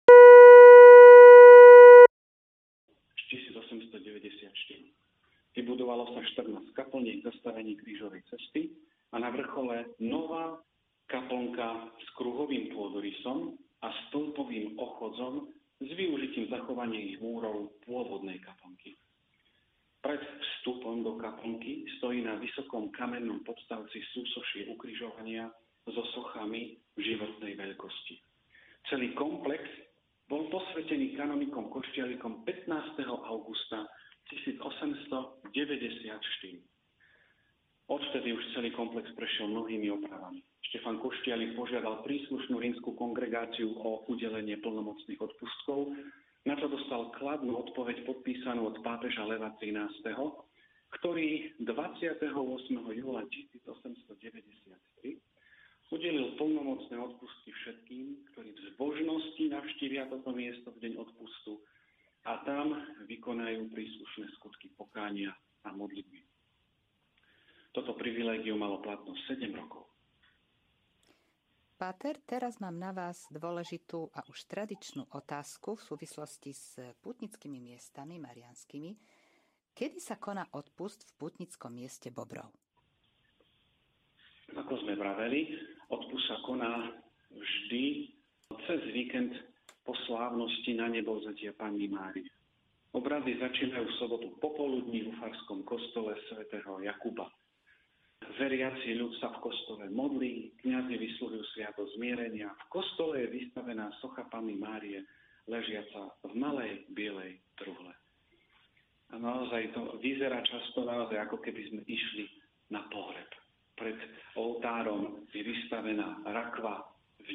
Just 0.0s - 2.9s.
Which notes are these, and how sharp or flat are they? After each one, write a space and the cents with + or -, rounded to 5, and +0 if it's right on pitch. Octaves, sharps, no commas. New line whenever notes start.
B4 -20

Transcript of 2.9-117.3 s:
až 1894. Vybudovalo sa 14 kaplniek zastavení krížovej cesty a na vrchole nová kaplnka s kruhovým pôdorysom a stĺpovým ochodzom s využitím zachovania ich múrov pôvodnej kaplnky. Pred vstupom do kaplnky stojí na vysokom kamennom podstavci súsošie ukrižovania so sochami životnej veľkosti. Celý komplex bol posvetený kanonikom Koštialikom 15. augusta 1894. Odvtedy už celý komplex prešiel mnohými opravami. Štefan Koštialik požiadal príslušnú rímskú kongregáciu o udelenie plnomocných odpustkov na čo dostal kladnú odpoveď podpísanú od pápeža Leva XIII., ktorý 28. júla 1893 udelil plnomocné odpustky všetkým, ktorí v zbožnosti navštívia toto miesto v deň odpustu a tam vykonajú príslušné skutky pokánia a modlitby. Toto privilégium malo platnosť 7 rokov. Páter, teraz mám na vás dôležitú a už tradičnú otázku v súvislosti s putnickými miestami marianskými. Kedy sa koná odpust v putnickom mieste Bobrov? Ako sme vraveli, odpust sa koná vždy cez víkend po slávnosti na nebo vzatia Panny Márie. Obrady začínajú v sobotu popoludní v Farskom kostole svätého Jakuba. Veriaci ľud sa v kostole modlí, kniazy vysluhujú sviato zmierenia. V kostole je vystavená socha Panny Márie, ležiaca v malej bielej truhle. A naozaj to vyzerá často naozaj, ako keby sme išli na pohreb. Pred oltárom je vystavená rakva, v